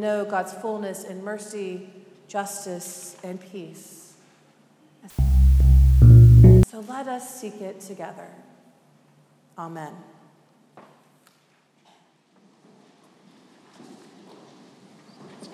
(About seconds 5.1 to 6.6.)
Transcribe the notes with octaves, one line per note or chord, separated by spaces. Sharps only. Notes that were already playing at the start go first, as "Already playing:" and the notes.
C2
C2
A#2
F#3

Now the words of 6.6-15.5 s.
so let us seek it together. Amen. Let's